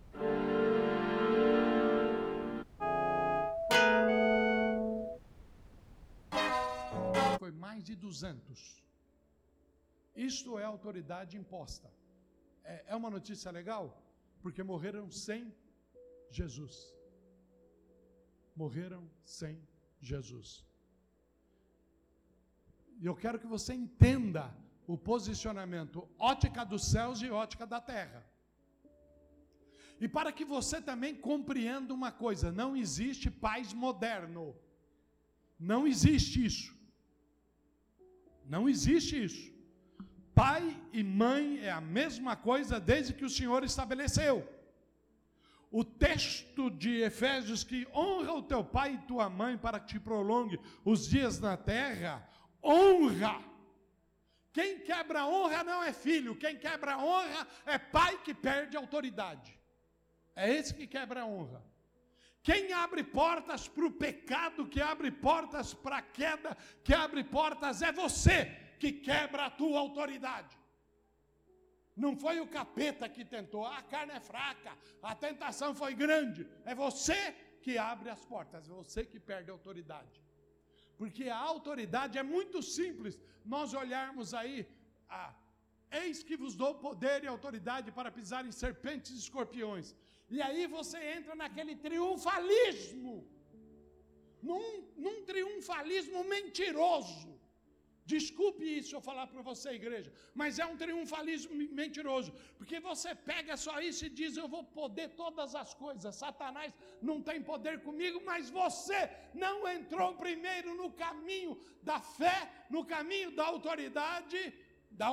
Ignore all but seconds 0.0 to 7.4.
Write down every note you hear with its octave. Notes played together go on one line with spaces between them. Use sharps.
D3 G3 A3 A#3 F4
F2 D3 G#4 E5
A3 B3 G#4 A#4 B4
F#5
G2 C4 D#5
B3
A2 F#3
G#3 C4